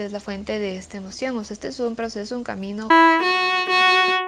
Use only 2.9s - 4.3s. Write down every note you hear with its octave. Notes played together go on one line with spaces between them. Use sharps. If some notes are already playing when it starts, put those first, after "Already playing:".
Already playing: E4
F#4
F#4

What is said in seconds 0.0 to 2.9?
es la fuente de esta emoción. O sea, este es un proceso, un camino